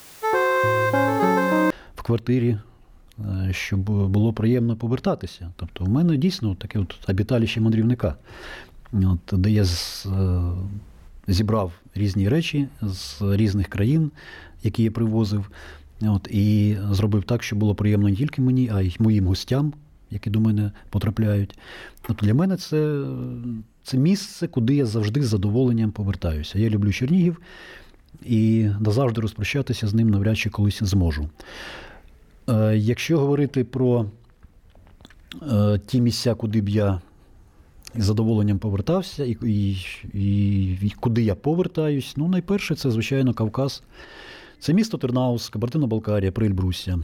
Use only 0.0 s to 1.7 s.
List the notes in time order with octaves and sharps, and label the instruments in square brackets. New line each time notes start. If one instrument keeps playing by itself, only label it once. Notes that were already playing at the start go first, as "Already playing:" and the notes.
[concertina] A4
[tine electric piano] F#4 [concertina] C5
[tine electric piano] A2
[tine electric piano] C#4 [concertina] C5
[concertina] A4
G#4
[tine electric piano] F#3 [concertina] A4
[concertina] C5
[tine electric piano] D#4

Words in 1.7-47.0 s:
в квартирі, щоб було приємно повертатися. Тобто, у мене дійсно таке от обіталіще мандрівника, от, де я з, е, зібрав різні речі з різних країн, які я привозив. От, і зробив так, щоб було приємно не тільки мені, а й моїм гостям, які до мене потрапляють. От для мене це, це місце, куди я завжди з задоволенням повертаюся. Я люблю Чернігів і назавжди розпрощатися з ним навряд чи колись зможу. Е, якщо говорити про е, ті місця, куди б я з задоволенням повертався, і, і, і, куди я повертаюсь, ну, найперше, це, звичайно, Кавказ. Це місто Тернаус, Кабардино-Балкарія, Прильбруся.